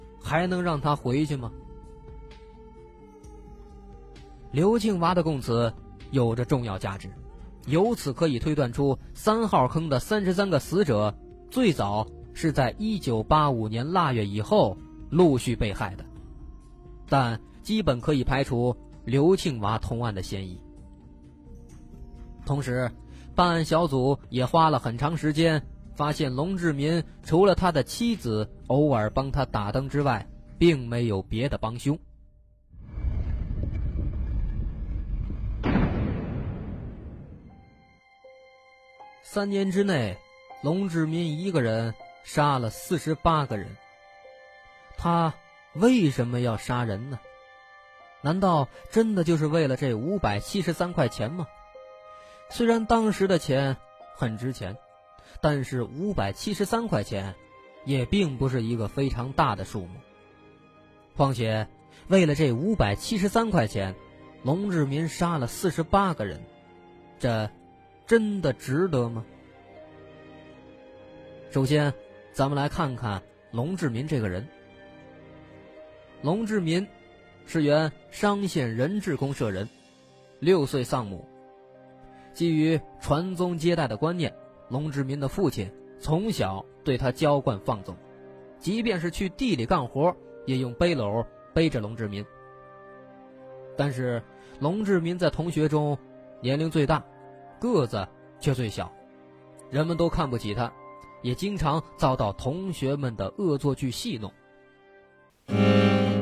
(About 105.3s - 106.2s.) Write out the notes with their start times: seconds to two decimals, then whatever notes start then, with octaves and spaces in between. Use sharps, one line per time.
105.50 G#2 G3 C4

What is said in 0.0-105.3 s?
还能让他回去吗？刘庆娃的供词有着重要价值。由此可以推断出，三号坑的三十三个死者最早是在一九八五年腊月以后陆续被害的，但基本可以排除刘庆娃同案的嫌疑。同时，办案小组也花了很长时间，发现龙志民除了他的妻子偶尔帮他打灯之外，并没有别的帮凶。三年之内，龙志民一个人杀了四十八个人。他为什么要杀人呢？难道真的就是为了这五百七十三块钱吗？虽然当时的钱很值钱，但是五百七十三块钱也并不是一个非常大的数目。况且，为了这五百七十三块钱，龙志民杀了四十八个人，这……真的值得吗？首先，咱们来看看龙志民这个人。龙志民是原商县人质公社人，六岁丧母。基于传宗接代的观念，龙志民的父亲从小对他娇惯放纵，即便是去地里干活，也用背篓背着龙志民。但是，龙志民在同学中年龄最大。个子却最小，人们都看不起他，也经常遭到同学们的恶作剧戏弄。